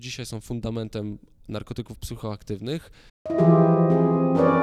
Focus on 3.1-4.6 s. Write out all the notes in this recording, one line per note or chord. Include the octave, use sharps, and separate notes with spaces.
E4 D#5
E3 F3 F4 G4 G#4
C4 G#4
C#4 A#4 B4 C#5 D5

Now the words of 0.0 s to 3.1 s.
dzisiaj są fundamentem narkotyków psychoaktywnych